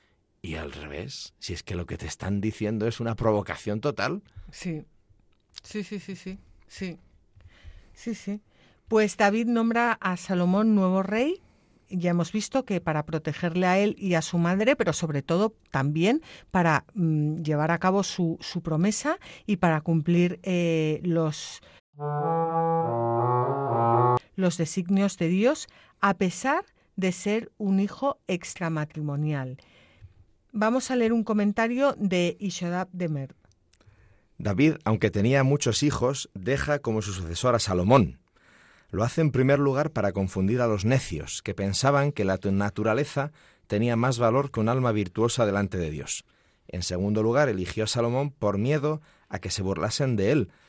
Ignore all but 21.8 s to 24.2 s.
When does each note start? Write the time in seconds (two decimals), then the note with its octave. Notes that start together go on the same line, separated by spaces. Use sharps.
21.96 D3
22.20 E3
22.46 E3
22.83 A#2
23.20 B2
23.44 C#3
23.68 A#2
23.94 B2